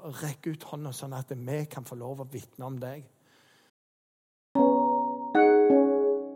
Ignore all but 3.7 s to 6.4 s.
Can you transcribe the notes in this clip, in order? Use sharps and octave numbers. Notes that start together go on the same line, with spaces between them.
B3 C#4 A#5
D#4 G#4 F#5
C#4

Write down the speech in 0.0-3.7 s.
rekke ut hånda, sånn at vi kan få lov å vitne om deg.